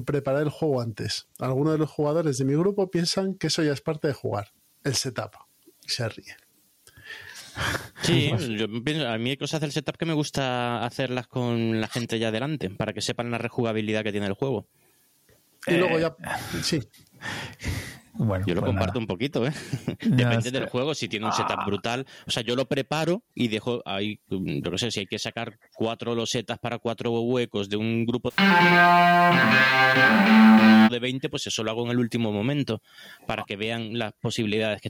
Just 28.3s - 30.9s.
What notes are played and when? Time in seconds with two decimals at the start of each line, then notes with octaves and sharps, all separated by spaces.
28.39 G3
28.50 F3
28.61 F3
28.71 F3
29.33 C3
29.42 A2
29.51 C3
29.96 C3
30.06 A2
30.17 G2
30.26 A2
30.58 A2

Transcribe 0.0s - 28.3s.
preparar el juego antes. Algunos de los jugadores de mi grupo piensan que eso ya es parte de jugar, el setup. Y se ríe. Sí, yo pienso, a mí hay cosas del setup que me gusta hacerlas con la gente ya delante, para que sepan la rejugabilidad que tiene el juego. Y Eh, luego ya... Sí, Bueno, Yo lo pues comparto nada. un poquito, ¿eh? Depende del juego, si tiene un setup brutal. O sea, yo lo preparo y dejo ahí, yo no sé, si hay que sacar cuatro losetas para cuatro huecos de un grupo